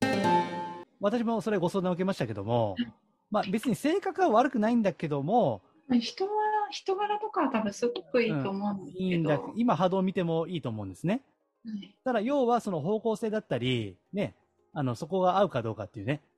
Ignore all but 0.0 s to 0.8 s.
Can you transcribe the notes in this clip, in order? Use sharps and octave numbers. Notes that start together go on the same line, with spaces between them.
C4
G3
F3